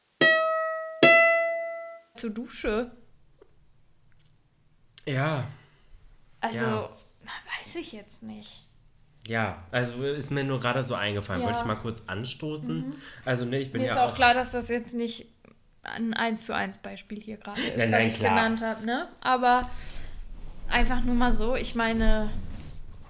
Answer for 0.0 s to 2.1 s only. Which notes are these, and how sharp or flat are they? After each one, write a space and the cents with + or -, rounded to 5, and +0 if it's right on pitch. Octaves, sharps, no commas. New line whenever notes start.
E5 -45
E5 +25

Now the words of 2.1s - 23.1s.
zur Dusche. Ja. Also, Ja. weiß ich jetzt nicht. Ja, also ist mir nur gerade so eingefallen. Ja. Mhm. Wollte ich mal kurz anstoßen. Also, ne, ich bin Mir ja ist auch klar, dass das jetzt nicht ein 1 zu 1 Beispiel hier gerade ist, Nein, was nein, ich klar. genannt habe, ne? Aber einfach nur mal so, ich meine,